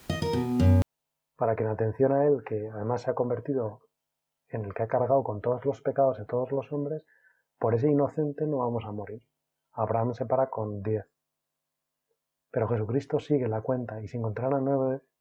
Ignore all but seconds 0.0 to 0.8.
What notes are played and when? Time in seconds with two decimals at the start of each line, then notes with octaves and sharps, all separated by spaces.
0.10 D#5
0.22 A#4
0.33 B2
0.60 F#2